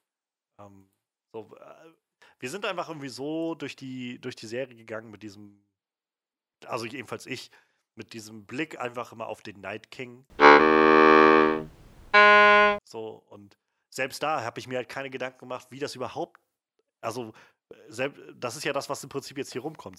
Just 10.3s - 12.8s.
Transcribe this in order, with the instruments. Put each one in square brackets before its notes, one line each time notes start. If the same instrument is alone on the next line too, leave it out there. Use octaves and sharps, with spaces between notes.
[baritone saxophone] D2
D#2
G#3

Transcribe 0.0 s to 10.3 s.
Ähm, so, äh, wir sind einfach irgendwie so durch die, durch die Serie gegangen mit diesem, also jedenfalls ich, mit diesem Blick einfach immer auf den Night King.